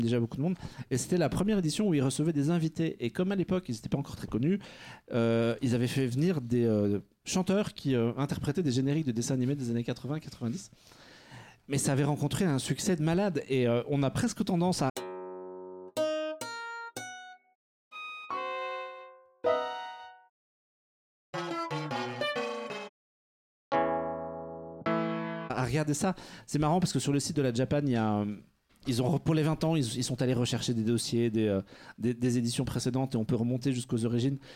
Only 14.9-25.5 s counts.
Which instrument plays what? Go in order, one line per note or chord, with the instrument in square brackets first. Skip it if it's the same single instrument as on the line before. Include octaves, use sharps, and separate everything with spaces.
[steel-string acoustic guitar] F#2
D#4
A#4
F#5
[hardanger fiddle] D#6
[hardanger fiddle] F#4 C5 [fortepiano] C#6
[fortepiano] B4 D#5 E5 [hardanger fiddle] F#5 A#5
[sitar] E3
E4
D3
A#2
D5
A3
G3
[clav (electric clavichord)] E2 E3 C#4
[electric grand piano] E3 A3 E4 [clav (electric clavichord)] E5